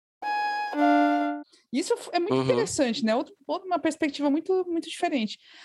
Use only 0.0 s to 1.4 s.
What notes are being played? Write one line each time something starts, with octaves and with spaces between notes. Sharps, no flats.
G#5
D4 F5